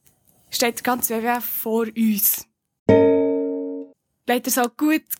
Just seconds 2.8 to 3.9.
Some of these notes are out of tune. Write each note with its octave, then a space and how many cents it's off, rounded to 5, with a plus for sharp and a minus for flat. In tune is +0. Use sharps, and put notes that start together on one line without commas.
C#4 +0 A#4 -35 D#5 +20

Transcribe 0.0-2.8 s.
steht der ganze WWF vor uns.